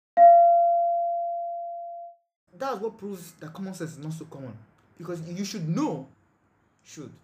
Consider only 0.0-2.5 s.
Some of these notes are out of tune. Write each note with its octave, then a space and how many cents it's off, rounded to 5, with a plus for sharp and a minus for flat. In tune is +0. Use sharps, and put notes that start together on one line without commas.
F5 -30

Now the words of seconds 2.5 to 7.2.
that's what proves that common sense is not so common. Because you should know. Should